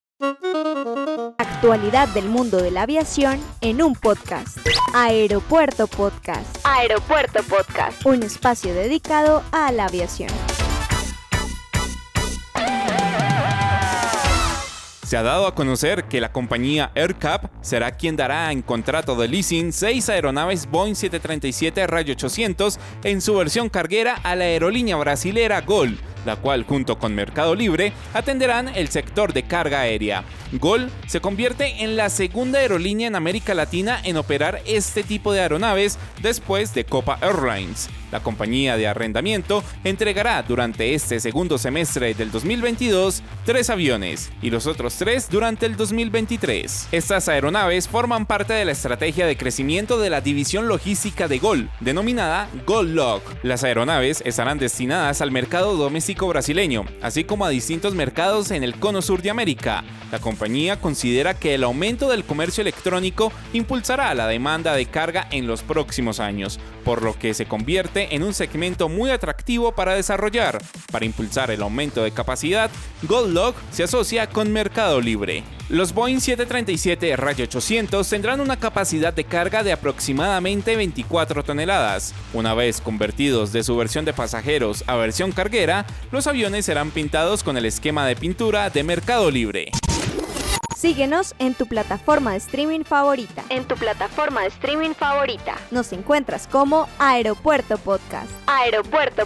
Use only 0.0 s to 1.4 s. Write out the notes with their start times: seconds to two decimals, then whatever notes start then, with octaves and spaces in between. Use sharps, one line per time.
0.22 C#4
0.43 F#4
0.54 D#4
0.64 D#4
0.74 C#4
0.85 A#3
0.96 C#4
1.06 D#4
1.17 A#3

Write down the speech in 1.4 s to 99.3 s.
actualidad del mundo de la aviación en un podcast. Aeropuerto Podcast. Aeropuerto Podcast. Un espacio dedicado a la aviación. Se ha dado a conocer que la compañía AirCap será quien dará en contrato de leasing seis aeronaves Boeing 737 Rayo 800 en su versión carguera a la aerolínea brasilera Gol, la cual junto con Mercado Libre atenderán el sector de carga aérea. Gol se convierte en la segunda aerolínea en América Latina en operar este tipo de aeronaves después de Copa Airlines. La compañía de arrendamiento entregará durante este segundo semestre del 2022 tres aviones y los otros tres durante el 2023. Estas aeronaves forman parte de la estrategia de crecimiento de la división logística de Gol, denominada GolLog. Las aeronaves estarán destinadas al mercado doméstico brasileño, así como a distintos mercados en el cono sur de América. La compañía considera que el aumento del comercio electrónico impulsará la demanda de carga en los próximos años, por lo que se convierte en un segmento muy atractivo para desarrollar. Para impulsar el aumento de capacidad, GoldLog se asocia con Mercado Libre. Los Boeing 737 Rayo 800 tendrán una capacidad de carga de aproximadamente 24 toneladas. Una vez convertidos de su versión de pasajeros a versión carguera, los aviones serán pintados con el esquema de pintura de Mercado Libre. Síguenos en tu plataforma de streaming favorita. En tu plataforma de streaming favorita. Nos encuentras como Aeropuerto Podcast. Aeropuerto